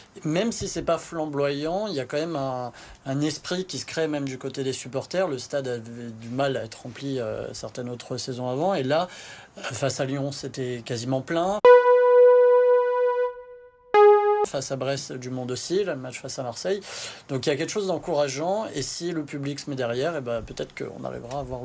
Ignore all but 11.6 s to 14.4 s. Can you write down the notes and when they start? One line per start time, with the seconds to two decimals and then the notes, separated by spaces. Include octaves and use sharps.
11.65 B4
13.94 G#4